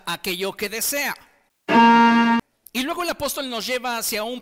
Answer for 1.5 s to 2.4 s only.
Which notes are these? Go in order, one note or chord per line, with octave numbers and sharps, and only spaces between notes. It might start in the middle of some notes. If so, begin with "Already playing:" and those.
A#3 A#4